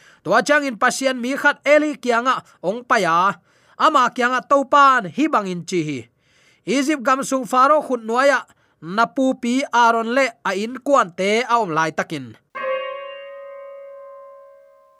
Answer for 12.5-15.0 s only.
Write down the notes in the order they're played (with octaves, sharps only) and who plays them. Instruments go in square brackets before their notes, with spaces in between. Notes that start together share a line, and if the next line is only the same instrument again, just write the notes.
[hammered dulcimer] C5 C#5 D#5